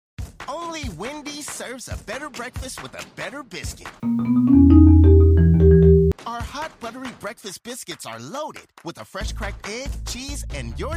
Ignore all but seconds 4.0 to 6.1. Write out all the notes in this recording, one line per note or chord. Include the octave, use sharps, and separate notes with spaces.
B2 A#3
B2
B3
B2
C#4
E2
E2 D#4
E2
E2 G4
B2
E3
D#2
G4
E3
G4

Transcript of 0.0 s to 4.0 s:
Only Wendy's serves a better breakfast with a better biscuit.